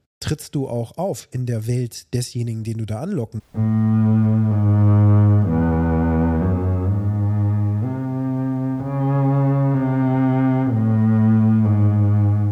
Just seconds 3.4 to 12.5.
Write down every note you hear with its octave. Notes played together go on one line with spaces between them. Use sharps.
A2
G#2
E2
F#2
G#2
C3
C#3
C3
A2
G#2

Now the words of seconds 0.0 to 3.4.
trittst du auch auf in der Welt desjenigen, den du da anlocken